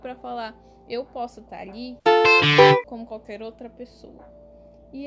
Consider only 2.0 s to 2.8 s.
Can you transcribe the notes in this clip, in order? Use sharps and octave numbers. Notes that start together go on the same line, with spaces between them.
F4 A4
C5
D3
G4 B4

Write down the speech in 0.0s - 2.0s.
para falar eu posso estar ali